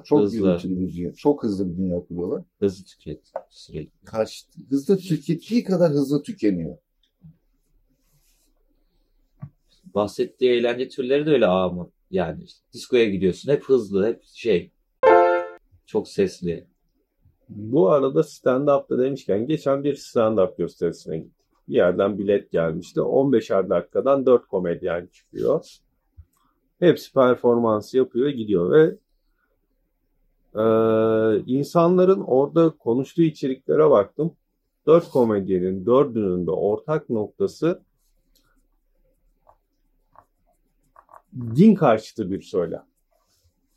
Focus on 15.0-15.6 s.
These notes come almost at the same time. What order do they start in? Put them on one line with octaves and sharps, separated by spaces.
C5 A4 F4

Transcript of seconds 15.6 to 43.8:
çok sesli. Bu arada stand-up'ta demişken geçen bir stand-up gösterisine gittim. Bir yerden bilet gelmişti. 15'er dakikadan 4 komedyen çıkıyor. Hepsi performans yapıyor gidiyor ve e, insanların orada konuştuğu içeriklere baktım. 4 komedyenin dördünün de ortak noktası din karşıtı bir söylem.